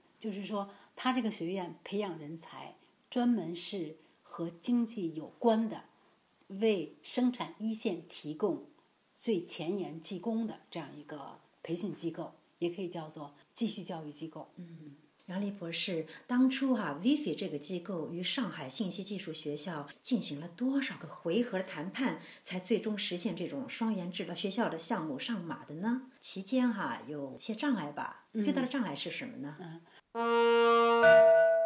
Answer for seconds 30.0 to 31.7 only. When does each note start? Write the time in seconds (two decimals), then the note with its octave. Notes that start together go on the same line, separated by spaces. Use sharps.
30.17 A#3
31.02 E5 F#6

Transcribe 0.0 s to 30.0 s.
就是说，他这个学院培养人才，专门是和经济有关的，为生产一线提供最前沿技工的这样一个培训机构，也可以叫做继续教育机构。嗯。杨丽博士，当初哈，Vivi 这个机构与上海信息技术学校进行了多少个回合的谈判，才最终实现这种双元制的学校的项目上马的呢？期间哈有些障碍吧？最大的障碍是什么呢？嗯，